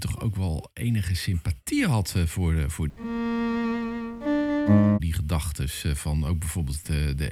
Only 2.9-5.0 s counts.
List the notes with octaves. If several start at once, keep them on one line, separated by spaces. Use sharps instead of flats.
A#3
D4
G#2